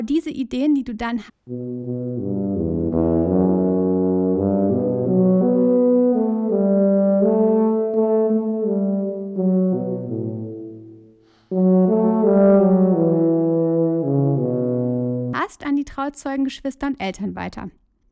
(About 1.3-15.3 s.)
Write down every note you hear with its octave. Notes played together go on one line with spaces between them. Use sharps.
B2
B2
G2
E2
E2
F#2
G2
B2
F#3
B3
A3
G3
A3
A3
A3
G3
F#3
B2
A2
F#3
A3
G3
F#3
E3
C#3
B2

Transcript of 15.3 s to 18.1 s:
hast, an die Trauzeugen, Geschwister und Eltern weiter.